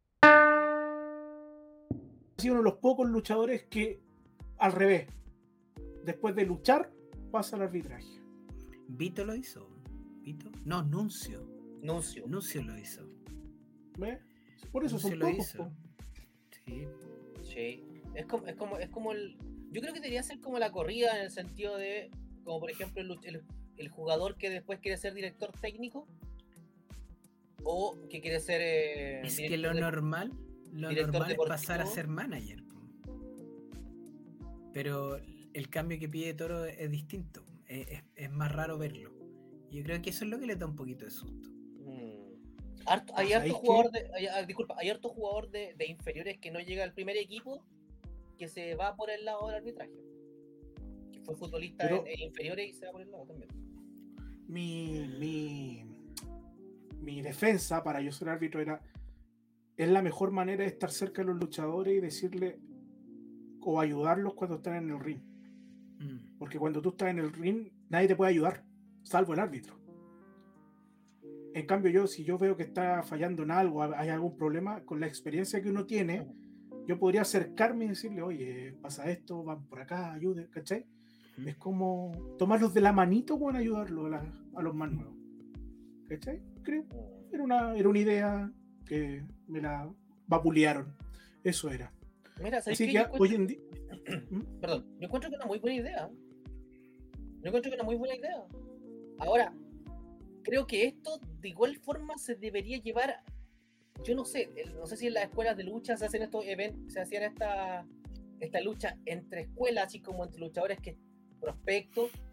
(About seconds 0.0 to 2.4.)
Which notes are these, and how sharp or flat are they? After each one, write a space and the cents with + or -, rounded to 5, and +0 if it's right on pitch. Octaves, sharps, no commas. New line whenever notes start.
D4 +35 A5 +0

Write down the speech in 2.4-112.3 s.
sido uno de los pocos luchadores que, al revés, después de luchar, pasa al arbitraje. Vito lo hizo. ¿Vito? No, Nuncio. Nuncio. Nuncio lo hizo. Por eso son lo pocos. Sí. Sí. Es como, es como, es como el. Yo creo que debería ser como la corrida en el sentido de. Como por ejemplo el, el- el jugador que después quiere ser director técnico. o que quiere ser. eh, Es que lo de- normal, lo normal es pasar a ser manager. Pero el cambio que pide Toro es distinto. Es, es- es más raro verlo. Yo creo que eso es lo que le da un poquito de susto. Harto- hay ¿Sabéis harto jugador de, hay- ah, disculpa, hay harto jugador de, de inferiores que no llega al primer equipo que se va por el lado del arbitraje. Que fue futbolista Pero- en, en inferiores y se va por el lado también. mi, mi, mi defensa para yo ser árbitro era es la mejor manera de estar cerca de los luchadores y decirle o ayudarlos cuando están en el ring. Mm. Porque cuando tú estás en el ring, nadie te puede ayudar, salvo el árbitro. En cambio, yo, si yo veo que está fallando en algo, hay algún problema, con la experiencia que uno tiene, yo podría acercarme y decirle, oye, pasa esto, van por acá, ayude, ¿cachai? Es como tomarlos de la manito con ayudarlos a, la- a los más nuevos. ¿Cachai? Creo. Mm. Era una, era una idea que me la vapulearon. Eso era. Mira, ¿sabes Así que encuentro- hoy en día. Perdón, yo encuentro que es una muy buena idea. Yo encuentro que es una muy buena idea. Ahora, creo que esto de igual forma se debería llevar. Yo no sé, no sé si en las escuelas de lucha se hacen estos eventos, se hacían esta, esta lucha entre escuelas, así como entre luchadores que prospectos,